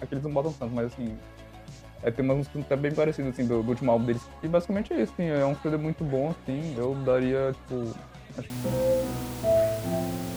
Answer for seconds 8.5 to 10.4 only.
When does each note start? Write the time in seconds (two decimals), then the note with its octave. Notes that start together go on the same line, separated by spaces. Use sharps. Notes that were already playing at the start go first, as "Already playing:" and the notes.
Already playing: B2 B3
8.64 C2 C5
9.03 B2 B3
9.43 A2 E5
9.83 F3 C4